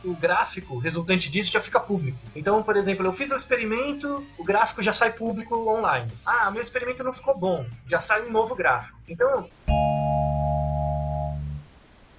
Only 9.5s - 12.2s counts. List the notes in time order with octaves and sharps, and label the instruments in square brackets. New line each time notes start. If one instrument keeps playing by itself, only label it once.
[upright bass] D2 [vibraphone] D#5 F5 G#5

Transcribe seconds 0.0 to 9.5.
o gráfico resultante disso já fica público. Então, por exemplo, eu fiz o experimento, o gráfico já sai público online. Ah, meu experimento não ficou bom, já sai um novo gráfico. Então,